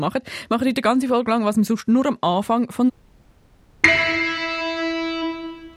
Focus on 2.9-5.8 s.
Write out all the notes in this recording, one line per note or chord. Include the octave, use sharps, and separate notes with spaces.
E4 E5 C7